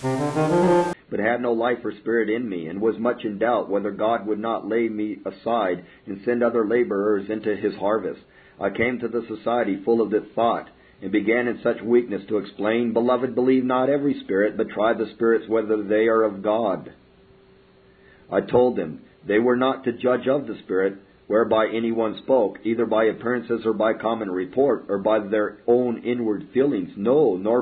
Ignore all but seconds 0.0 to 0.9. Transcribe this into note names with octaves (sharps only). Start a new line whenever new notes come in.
C3
D3
D#3
F3
F#3
F3